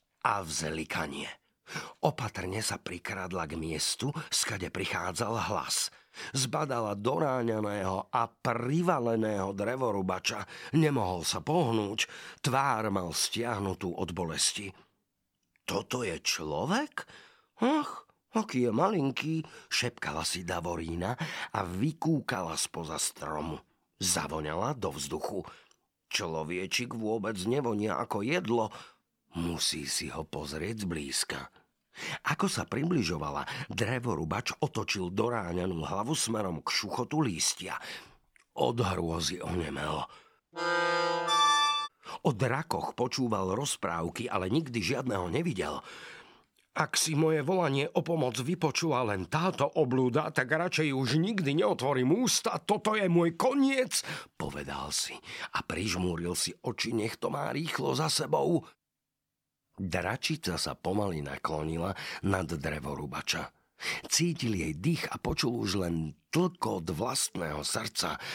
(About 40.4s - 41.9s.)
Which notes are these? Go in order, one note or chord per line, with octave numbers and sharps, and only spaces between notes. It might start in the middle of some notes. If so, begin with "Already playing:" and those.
E3 F3
A5 D6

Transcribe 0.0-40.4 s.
a vzlikanie. Opatrne sa prikradla k miestu, skade prichádzal hlas. Zbadala doráňaného a privaleného drevorubača. Nemohol sa pohnúť, tvár mal stiahnutú od bolesti. Toto je človek? Ach, aký je malinký, šepkala si Davorína a vykúkala spoza stromu. Zavoňala do vzduchu. Človiečik vôbec nevonia ako jedlo, musí si ho pozrieť zblízka. Ako sa približovala, drevorubač otočil doráňanú hlavu smerom k šuchotu lístia. Od hrôzy onemel.